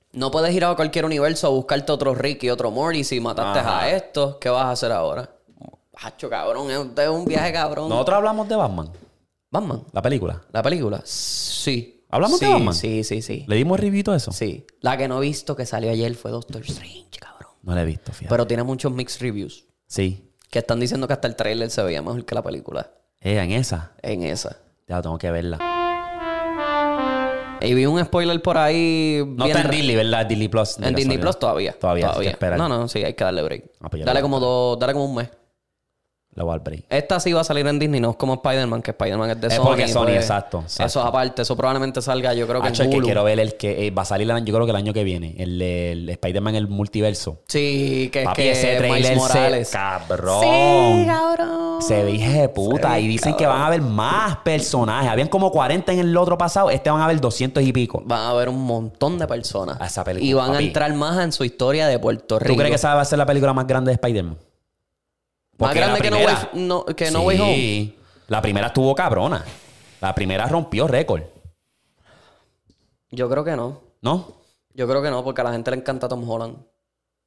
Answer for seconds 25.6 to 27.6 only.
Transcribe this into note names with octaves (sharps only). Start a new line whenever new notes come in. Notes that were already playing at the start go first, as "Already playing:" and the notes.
Already playing: F4
E4
D4
C4